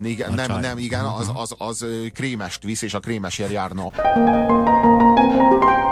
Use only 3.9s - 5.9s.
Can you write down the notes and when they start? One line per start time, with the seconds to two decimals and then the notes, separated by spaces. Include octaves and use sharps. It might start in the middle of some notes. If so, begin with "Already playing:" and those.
3.99 D#5
4.05 G5
4.16 A#3
4.27 G#5
4.33 D#5
4.49 A#3 C6
4.67 D#5 A#5
4.83 A#3 A#5
5.00 A#3 A#5
5.17 C4 G#5
5.35 C4 A#5
5.51 G4
5.62 C6
5.68 G5